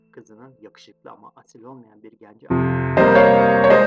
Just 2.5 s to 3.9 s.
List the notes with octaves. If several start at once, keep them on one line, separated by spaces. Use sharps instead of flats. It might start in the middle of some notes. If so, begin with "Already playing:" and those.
Already playing: F2 C3 F3
C3 G3 A#3 C5 D#5
C#5 F5
C#5
G#3 C5 D#5